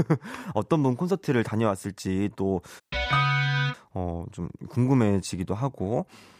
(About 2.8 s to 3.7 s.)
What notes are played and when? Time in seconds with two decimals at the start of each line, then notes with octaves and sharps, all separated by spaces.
2.93 B1 B3 D5 F#5
3.10 C#3 D#6 G6 C#7